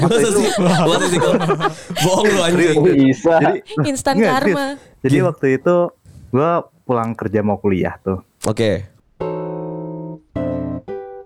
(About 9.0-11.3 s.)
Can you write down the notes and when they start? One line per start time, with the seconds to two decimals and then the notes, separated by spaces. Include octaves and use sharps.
9.20 E3 D#4 F#4 A4 C5 C#5
10.36 F2 B2 C4 D4 E5
10.88 G4 B4 G5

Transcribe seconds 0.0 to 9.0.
Masa sih? Masa sih? Bohong lu anjing. Bisa. Jadi Instan karma. Jadi waktu itu gue pulang kerja mau kuliah tuh. Oke.